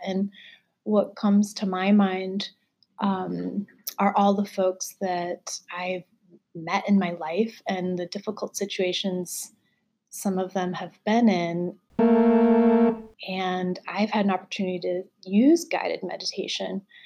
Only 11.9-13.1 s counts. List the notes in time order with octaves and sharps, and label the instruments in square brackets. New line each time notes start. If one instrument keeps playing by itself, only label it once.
[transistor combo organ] A3 A#3